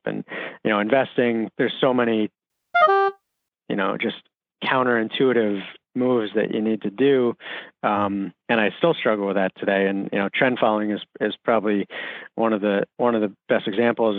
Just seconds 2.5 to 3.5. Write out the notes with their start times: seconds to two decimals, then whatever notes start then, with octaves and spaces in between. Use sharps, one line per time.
2.75 F5
2.81 D#5
2.88 G4